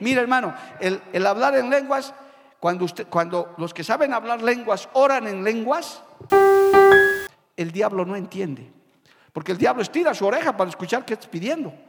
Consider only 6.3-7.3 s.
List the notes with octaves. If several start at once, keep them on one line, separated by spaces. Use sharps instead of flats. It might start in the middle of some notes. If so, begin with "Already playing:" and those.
G4
G4
G#6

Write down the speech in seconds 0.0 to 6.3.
Mira, hermano, el, el hablar en lenguas, cuando, usted, cuando los que saben hablar lenguas oran en lenguas,